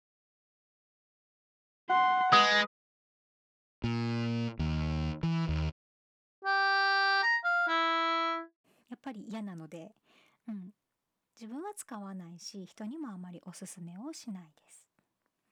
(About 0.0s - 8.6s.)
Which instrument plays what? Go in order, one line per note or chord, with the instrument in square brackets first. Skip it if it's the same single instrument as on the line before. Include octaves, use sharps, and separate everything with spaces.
[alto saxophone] F#5 [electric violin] C6
[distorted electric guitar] G#3 [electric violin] B4 [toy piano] D#6
[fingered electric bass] A#2
D#2
E3
D#2
[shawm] G4
A#5
F5
E4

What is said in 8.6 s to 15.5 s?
やっぱり嫌なので、うん、自分は使わないし人にもあまりおすすめをしないです。